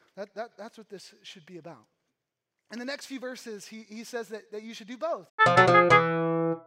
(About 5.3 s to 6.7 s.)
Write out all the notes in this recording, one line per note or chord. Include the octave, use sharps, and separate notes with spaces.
A4
F3
F#3 A4
F3
G#4
E3 G#4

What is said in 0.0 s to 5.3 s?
That, that, that's what this should be about. In the next few verses, he, he says that, that you should do both.